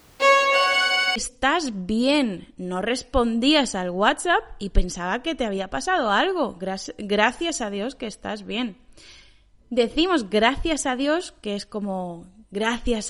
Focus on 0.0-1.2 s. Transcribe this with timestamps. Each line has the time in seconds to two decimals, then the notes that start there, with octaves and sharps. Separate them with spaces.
0.20 C#5
0.54 F#5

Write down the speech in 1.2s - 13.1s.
estás bien. No respondías al WhatsApp y pensaba que te había pasado algo. Gracias a Dios que estás bien. Decimos gracias a Dios, que es como gracias